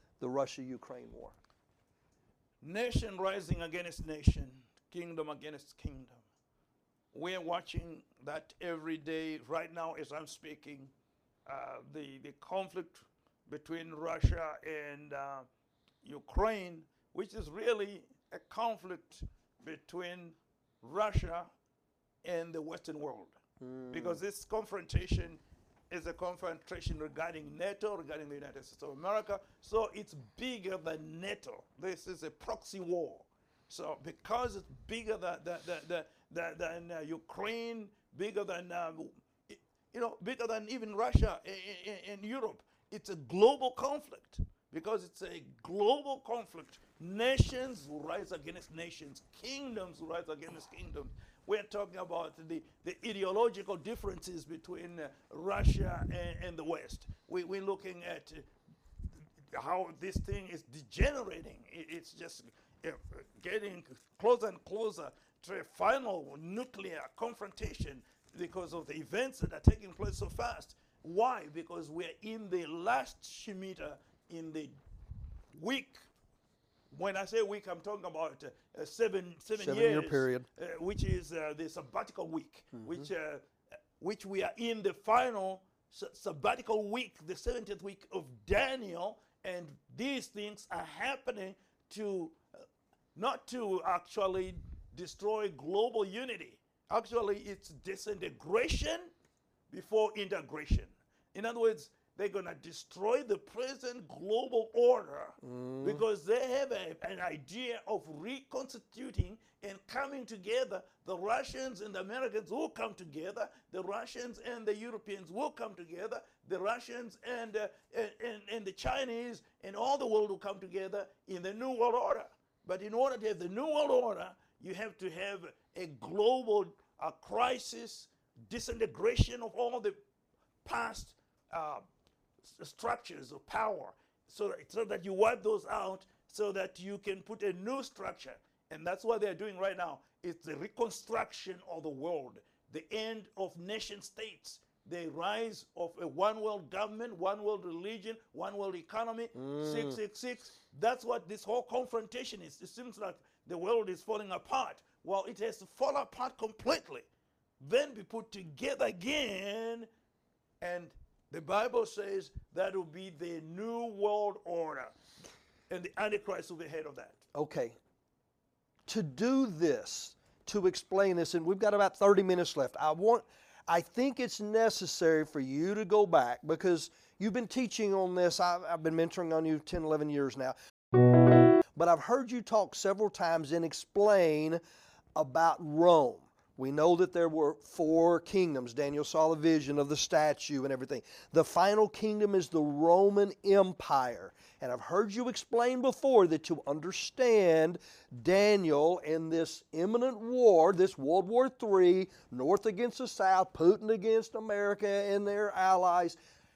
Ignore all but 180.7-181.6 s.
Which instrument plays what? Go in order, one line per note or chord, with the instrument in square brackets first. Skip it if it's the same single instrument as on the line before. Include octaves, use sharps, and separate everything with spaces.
[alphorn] B2 [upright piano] F#4
[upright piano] E4
F#4
E4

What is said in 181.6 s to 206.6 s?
but I've heard you talk several times and explain about Rome. We know that there were four kingdoms. Daniel saw the vision of the statue and everything. The final kingdom is the Roman Empire. And I've heard you explain before that to understand Daniel in this imminent war, this World War III, North against the South, Putin against America and their allies,